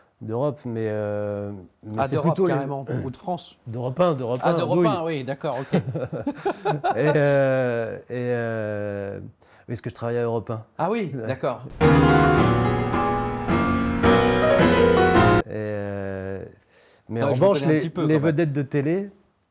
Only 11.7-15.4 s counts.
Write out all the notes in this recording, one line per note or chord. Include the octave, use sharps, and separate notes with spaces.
D#2 C#3 G#3 B3 A#4
G#4
F4
F#4
F4
F#4
A#1 A#2 F#3 B3 F4
G#4
G#4
A#1 A#2 G#3 B3
F#1 F2 F3 A#3
B1 A#2 F#3 B3 A#4
D#5
C#5
F2 F3 G#3 B3 B4
B4
A#4
F#4
A#1 G#2 F3 F4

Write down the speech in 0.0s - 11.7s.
d'Europe, mais, euh, mais Ah, c'est plutôt les- carrément, ou de France. d'Europe 1, d'Europe 1. Ah, d'Europe oui. 1, oui, d'accord, ok. Et, euh, et, euh, oui, parce que je travaille à Europe 1. Ah oui, d'accord.